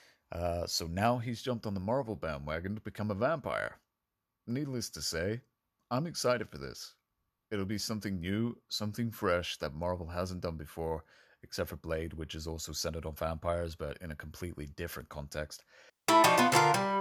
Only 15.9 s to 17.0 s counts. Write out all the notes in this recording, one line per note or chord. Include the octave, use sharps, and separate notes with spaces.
A3 E4
F3 D4 D#4 F#4
B3 F4
D3 B3 F4 A#4
G3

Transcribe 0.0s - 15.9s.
Uh, so now he's jumped on the Marvel bandwagon to become a vampire. Needless to say, I'm excited for this. It'll be something new, something fresh that Marvel hasn't done before, except for Blade, which is also centered on vampires, but in a completely different context.